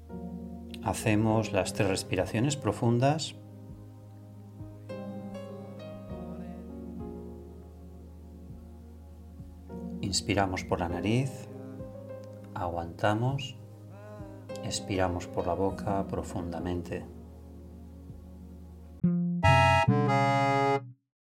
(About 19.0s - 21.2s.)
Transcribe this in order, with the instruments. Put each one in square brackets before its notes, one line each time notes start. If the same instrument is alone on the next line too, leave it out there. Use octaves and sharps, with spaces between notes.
[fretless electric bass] F3
[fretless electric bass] F#2 C3 [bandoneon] E5 G#5 A#5
[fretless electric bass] B2 G3 C#4 [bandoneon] D3
[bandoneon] C#3 G#4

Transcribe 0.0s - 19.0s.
Hacemos las tres respiraciones profundas. Inspiramos por la nariz, aguantamos, expiramos por la boca profundamente.